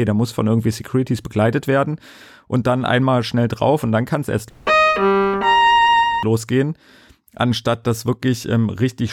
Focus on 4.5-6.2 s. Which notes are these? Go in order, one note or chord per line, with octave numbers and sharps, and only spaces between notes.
D#5
G3
A#5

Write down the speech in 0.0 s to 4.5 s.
der muss von irgendwie Securities begleitet werden und dann einmal schnell drauf und dann kann es erst